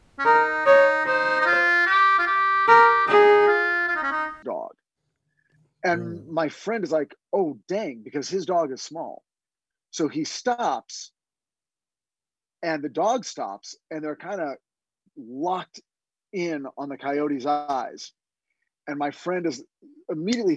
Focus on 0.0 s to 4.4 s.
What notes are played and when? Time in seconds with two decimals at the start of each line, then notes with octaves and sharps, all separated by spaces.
0.19 C#4
0.25 D#4 A#4
0.66 D#4 C#5
1.06 D#4 C5
1.41 D#4
1.46 F4
1.86 G4
2.19 F4
2.27 G4
2.68 G4 A#4
3.07 D#4 G#4
3.47 F4
3.88 F4
3.96 D#4
4.03 C#4
4.12 D#4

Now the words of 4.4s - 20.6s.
dog. And Mm. my friend is like, oh, dang, because his dog is small. So he stops and the dog stops and they're kind of locked in on the coyote's eyes. And my friend is immediately